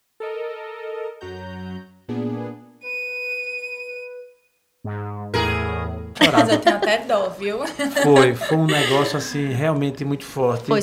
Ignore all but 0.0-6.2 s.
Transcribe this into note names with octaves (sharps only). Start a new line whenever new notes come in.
A4 A#4 D#5
F#2 F#3 F#4 A#5 G6
A#2 B3 D4 G#4
B4 D#7
G#2
E2 A2 G#4 A#4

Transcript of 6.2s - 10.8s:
Mas eu choravam. tenho até dó, viu? Foi, foi um negócio assim, realmente muito forte. Foi